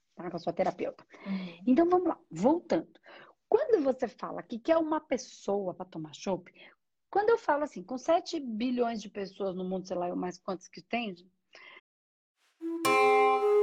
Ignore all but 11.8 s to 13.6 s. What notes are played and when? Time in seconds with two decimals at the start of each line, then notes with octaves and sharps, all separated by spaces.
12.62 E4
12.85 C4 G#4
13.40 G#4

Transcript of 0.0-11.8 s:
tá? Com a sua terapeuta. Uhum. Então vamos lá, voltando. Quando você fala que quer uma pessoa para tomar chopp, quando eu falo assim, com 7 bilhões de pessoas no mundo, sei lá, mais quantos que tem,